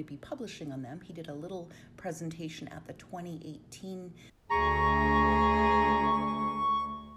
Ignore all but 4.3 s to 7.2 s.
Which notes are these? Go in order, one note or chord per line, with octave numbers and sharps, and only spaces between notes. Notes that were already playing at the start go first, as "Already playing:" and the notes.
D2 G#4 A#5 C#6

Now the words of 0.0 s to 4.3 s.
to be publishing on them. He did a little presentation at the 2018